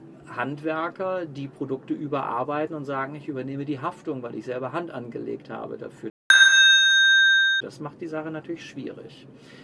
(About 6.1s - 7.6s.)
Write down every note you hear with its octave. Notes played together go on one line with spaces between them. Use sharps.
G6